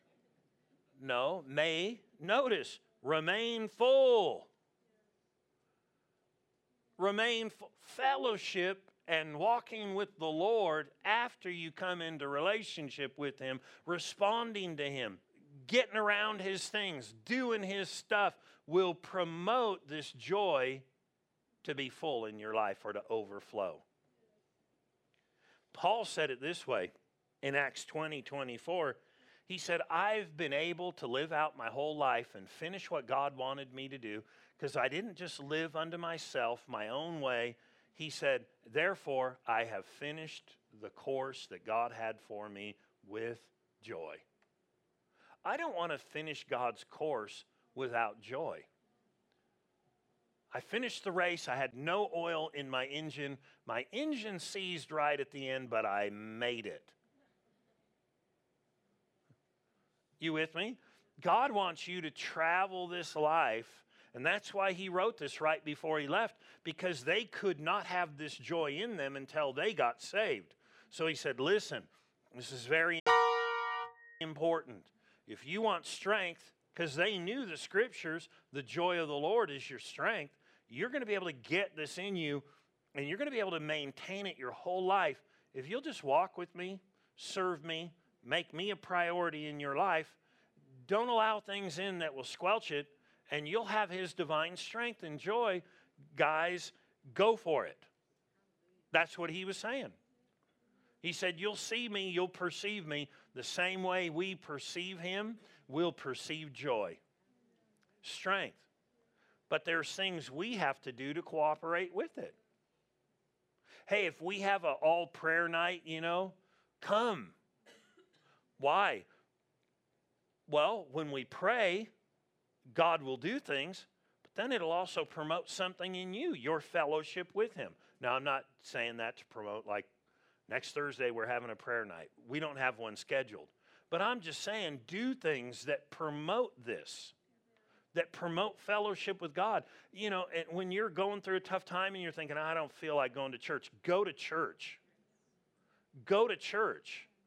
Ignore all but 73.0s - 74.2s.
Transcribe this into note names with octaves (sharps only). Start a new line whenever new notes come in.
A#4 F#5 A#5 B5 D6 A#6